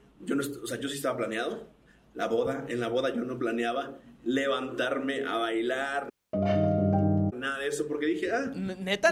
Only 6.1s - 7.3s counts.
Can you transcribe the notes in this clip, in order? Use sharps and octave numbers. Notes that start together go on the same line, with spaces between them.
G2 D#5
F5
D#5
D#3
F5
G2
G5
D#3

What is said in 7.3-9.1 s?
nada de eso, porque dije, ah. ¿Neta,